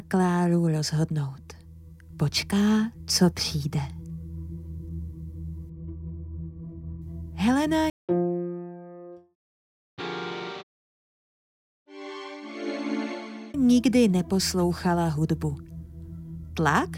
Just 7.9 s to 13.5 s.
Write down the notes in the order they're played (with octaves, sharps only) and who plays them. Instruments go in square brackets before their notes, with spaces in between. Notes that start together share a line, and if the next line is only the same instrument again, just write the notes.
[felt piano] F3
[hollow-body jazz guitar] F2 D3 G#4 [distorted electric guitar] G3 F#4 [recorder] F4 [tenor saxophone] A#4
[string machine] D4 G4 C6 C#6
A3 C#4 D4 F4 C#6 C7